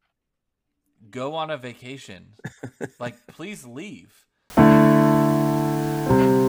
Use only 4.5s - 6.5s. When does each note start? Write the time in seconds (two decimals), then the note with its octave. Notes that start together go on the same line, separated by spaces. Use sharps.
4.57 D3 A3 E4
6.06 C3 G3 C4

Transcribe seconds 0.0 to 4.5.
go on a vacation. like, please leave.